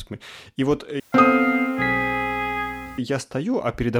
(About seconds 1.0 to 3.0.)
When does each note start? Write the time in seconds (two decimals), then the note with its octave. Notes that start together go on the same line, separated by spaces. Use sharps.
1.14 B3 C4 A4 F5 D#6
1.78 B1 G#4 B6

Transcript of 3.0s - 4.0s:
я стою, а передо